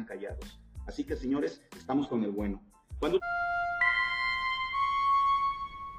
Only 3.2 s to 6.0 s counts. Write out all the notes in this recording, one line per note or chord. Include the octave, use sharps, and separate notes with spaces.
F5
C6 B6
C#6